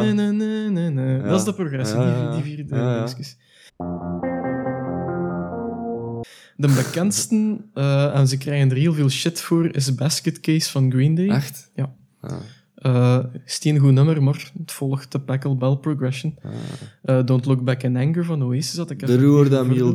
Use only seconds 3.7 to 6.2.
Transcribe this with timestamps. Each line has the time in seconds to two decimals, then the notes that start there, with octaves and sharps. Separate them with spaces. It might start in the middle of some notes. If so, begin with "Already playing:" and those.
3.80 F2
4.01 F2
4.23 F2 C4
4.44 C3 C4
4.66 C3 C4
4.87 F2
5.08 F3
5.30 F2
5.52 A#3
5.73 A#3
5.95 A#2